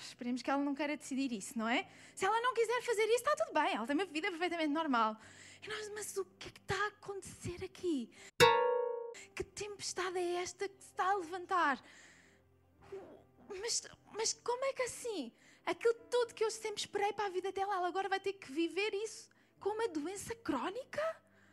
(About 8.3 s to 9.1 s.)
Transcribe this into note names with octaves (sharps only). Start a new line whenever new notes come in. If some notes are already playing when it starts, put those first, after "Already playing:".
A#4 B4 C#5 A5 A#5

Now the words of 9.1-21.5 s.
Que tempestade é esta que se está a levantar? Mas, mas como é que assim? Aquilo tudo que eu sempre esperei para a vida dela, ela agora vai ter que viver isso com uma doença crónica?